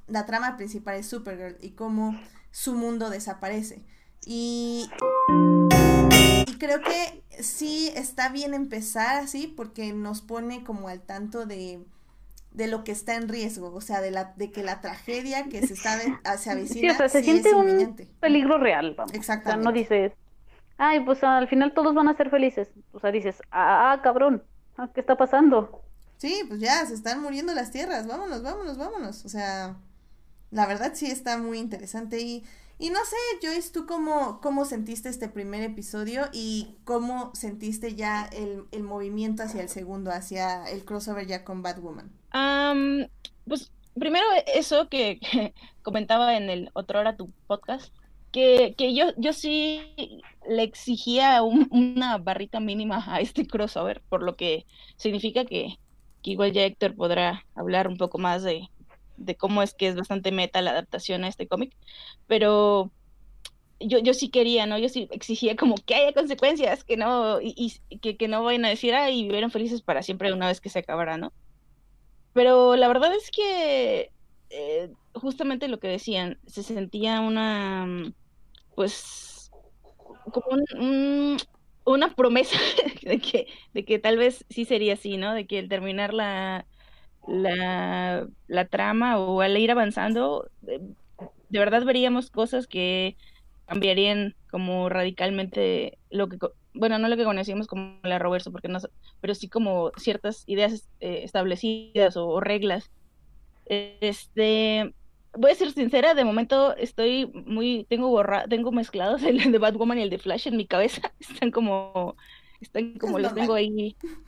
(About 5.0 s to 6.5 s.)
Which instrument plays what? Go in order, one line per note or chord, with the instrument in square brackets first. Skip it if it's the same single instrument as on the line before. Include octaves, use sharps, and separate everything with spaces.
[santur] C5 [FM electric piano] D#6
[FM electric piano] F3 D4
[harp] C2 [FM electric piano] D#3 C4 E4 [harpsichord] F#4
[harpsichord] F#4 A#4 F#5 [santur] D#5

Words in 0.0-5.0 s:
la trama principal de Supergirl y cómo su mundo desaparece. Y,